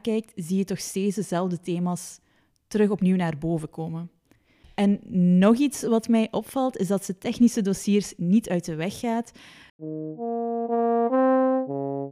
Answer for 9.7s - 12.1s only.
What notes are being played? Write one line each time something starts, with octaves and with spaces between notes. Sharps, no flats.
D#3
A#3
A#3
C4
C#3